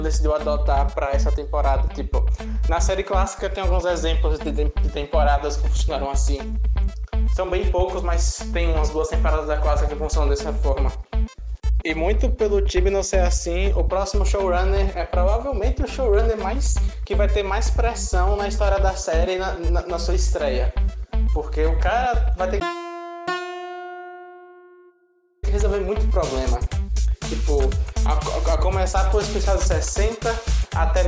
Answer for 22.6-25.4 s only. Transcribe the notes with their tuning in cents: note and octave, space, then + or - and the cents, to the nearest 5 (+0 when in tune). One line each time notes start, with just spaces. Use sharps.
F4 -25
F4 +45